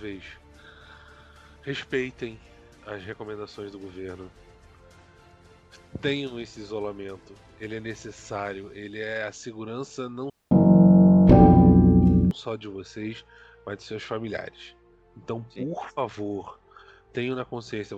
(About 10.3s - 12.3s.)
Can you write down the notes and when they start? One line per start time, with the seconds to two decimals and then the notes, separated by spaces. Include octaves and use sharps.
10.51 F#1 F#2 E3
11.29 B1 F2 B3 D5 G5